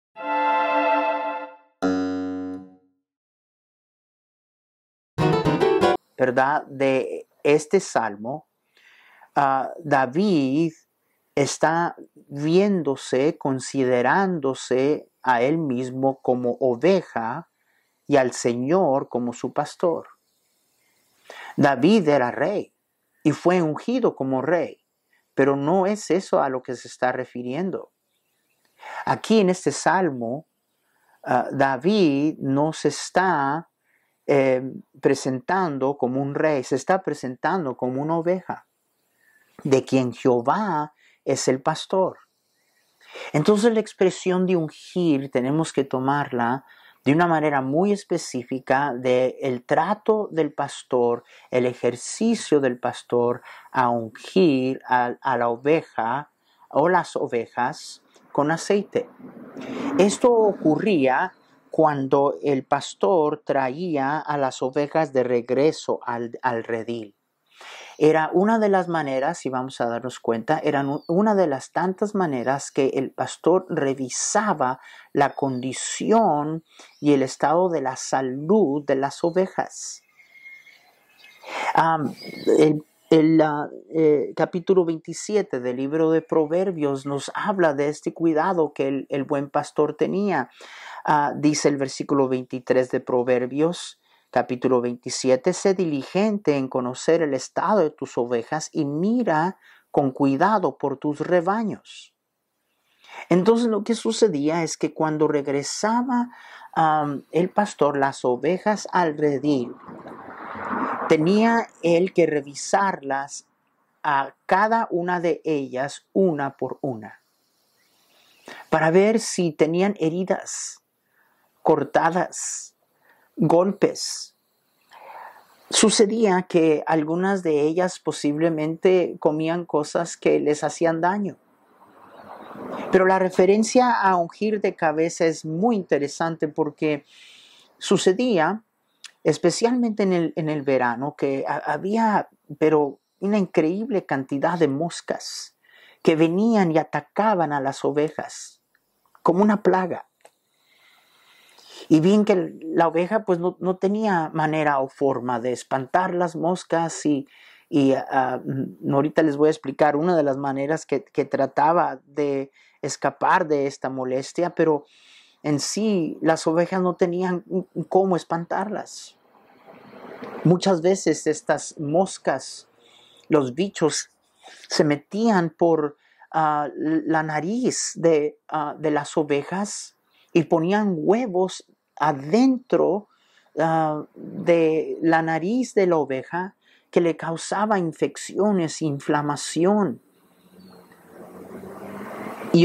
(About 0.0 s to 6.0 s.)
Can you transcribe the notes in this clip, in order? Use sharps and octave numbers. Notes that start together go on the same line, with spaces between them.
D4 C5 E5 F5 A5
F#2
D#3 F3 A#3 B3 D#4 F#4
E4 A4
D3 E3 F3 B3 C4 D#4
E4 F#4 G4 A4 C#5 E5
F4 G4 B4 C#5 D5 F#5